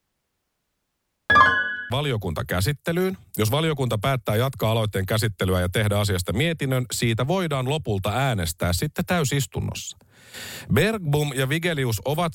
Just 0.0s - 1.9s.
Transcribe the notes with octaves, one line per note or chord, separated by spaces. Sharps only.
G#6
D6
C6
F#6